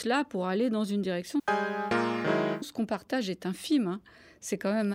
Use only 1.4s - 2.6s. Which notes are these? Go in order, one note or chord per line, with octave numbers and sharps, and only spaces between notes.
G3 G#3 G#5 D#6 G6
A#2 G#3 A#3 F4 A#4
D#3 F#3 G#3 E4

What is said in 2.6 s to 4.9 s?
Ce qu'on partage est infime. Hein. C'est quand même